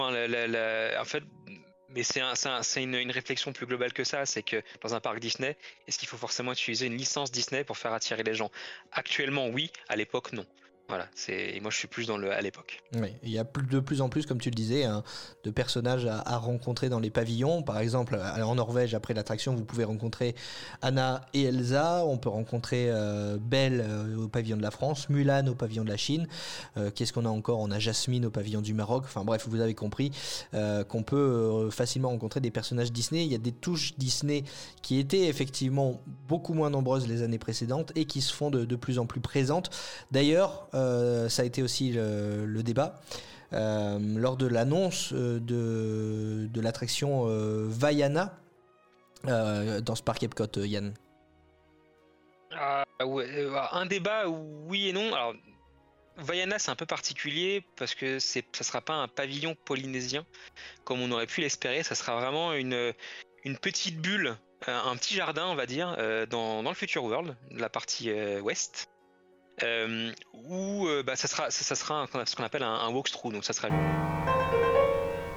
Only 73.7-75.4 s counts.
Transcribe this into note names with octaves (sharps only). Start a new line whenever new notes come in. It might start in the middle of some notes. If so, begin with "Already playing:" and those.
Already playing: F1 D#2 D#3
C5
C5
A#4
C5
C#5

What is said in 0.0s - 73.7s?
hein, la- la- la- en fait, mais c'est un, un- une réflexion plus globale que ça. C'est que dans un parc Disney, est-ce qu'il faut forcément utiliser une licence Disney pour faire attirer les gens? Actuellement, oui. À l'époque, non. Voilà. C'est moi, je suis plus dans le à l'époque. Oui, il y a de plus en plus, comme tu le disais, hein, de personnages à, rencontrer dans les pavillons. Par exemple, euh, en Norvège, après l'attraction, vous pouvez rencontrer Anna et Elsa. On peut rencontrer euh, Belle euh, au pavillon de la France, Mulan au pavillon de la Chine. Qu'est-ce qu'on a encore? On a Jasmine au pavillon du Maroc. Enfin bref, vous avez compris qu'on peut facilement rencontrer des personnages Disney. Il y a des touches Disney qui étaient effectivement beaucoup moins nombreuses les années précédentes et qui se font de, plus en plus présentes. D'ailleurs, ça a été aussi le, débat. Euh, lors de l'annonce euh, de, de l'attraction euh, Vaiana euh, dans ce parc Epcot, euh, Yann. Ah, euh, un débat, oui et non. Alors, Vaiana, c'est un peu particulier parce que ça sera pas un pavillon polynésien comme on aurait pu l'espérer. Ça sera vraiment une, une petite bulle, un, petit jardin, on va dire, euh, dans, dans le Future World, la partie euh, ouest. Euh, où euh, bah, ça sera, ce qu'on appelle un, un walkthrough, donc ça sera